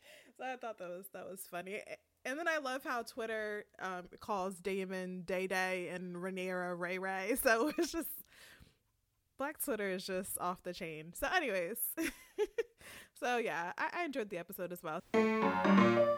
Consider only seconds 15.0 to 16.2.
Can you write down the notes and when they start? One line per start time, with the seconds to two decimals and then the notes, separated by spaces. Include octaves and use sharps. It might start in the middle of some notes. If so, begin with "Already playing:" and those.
15.14 A3
15.42 F#2
15.65 G2
15.78 A#2
15.97 D5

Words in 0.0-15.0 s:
So I thought that was that was funny. And then I love how Twitter um, calls Daemon Day Day and Rhaenyra Ray Ray. So it's just Black Twitter is just off the chain. So, anyways, so yeah, I, I, enjoyed the episode as well.